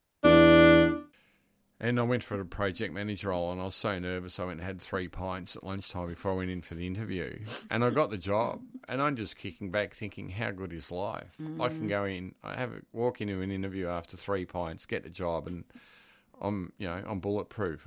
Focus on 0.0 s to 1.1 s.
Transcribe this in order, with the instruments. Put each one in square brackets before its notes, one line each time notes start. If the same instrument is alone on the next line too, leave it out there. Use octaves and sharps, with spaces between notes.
[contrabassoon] E2 [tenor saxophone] D4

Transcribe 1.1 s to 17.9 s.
And I went for a project manager role, and I was so nervous. I went and had three pints at lunchtime before I went in for the interview, and I got the job. And I'm just kicking back, thinking, "How good is life? I can Mhm. go in, I have a, walk into an interview after three pints, get the job, and I'm, you know, I'm bulletproof.